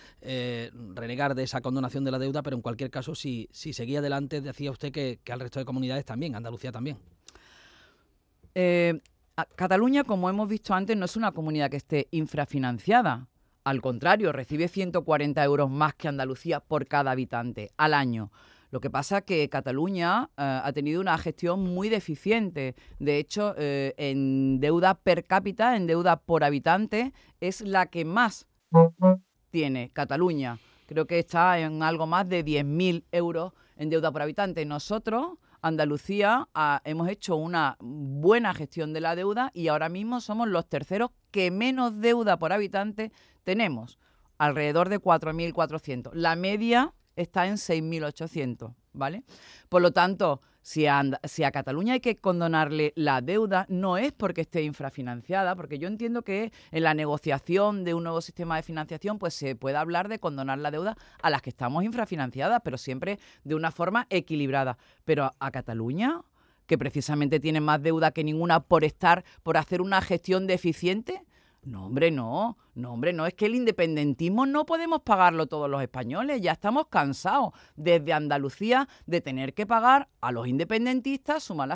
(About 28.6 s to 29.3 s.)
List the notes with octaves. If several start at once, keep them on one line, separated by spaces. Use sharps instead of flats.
E3
F#3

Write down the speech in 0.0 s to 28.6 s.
eh, renegar de esa condonación de la deuda, pero en cualquier caso, si, si seguía adelante, decía usted que, al resto de comunidades también, Andalucía también. Eh, Cataluña, como hemos visto antes, no es una comunidad que esté infrafinanciada. Al contrario, recibe 140 euros más que Andalucía por cada habitante al año. Lo que pasa es que Cataluña eh, ha tenido una gestión muy deficiente. De hecho, eh, en deuda per cápita, en deuda por habitante, es la que más